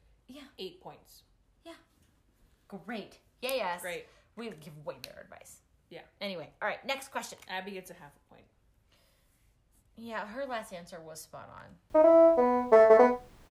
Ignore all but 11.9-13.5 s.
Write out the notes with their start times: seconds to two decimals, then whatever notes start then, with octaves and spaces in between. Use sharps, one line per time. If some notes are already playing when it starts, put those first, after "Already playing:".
11.95 D#4
12.04 E4
12.38 B3
12.72 A3
12.90 A3
12.99 B3